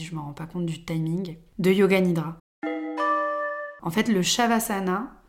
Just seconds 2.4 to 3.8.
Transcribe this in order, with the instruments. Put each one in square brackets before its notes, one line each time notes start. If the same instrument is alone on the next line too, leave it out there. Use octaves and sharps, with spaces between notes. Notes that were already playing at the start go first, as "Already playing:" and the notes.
[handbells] D#4 B4 [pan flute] E5
[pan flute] D5 [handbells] B5 D6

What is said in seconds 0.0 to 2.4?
je me rends pas compte du timing, de yoga nidra.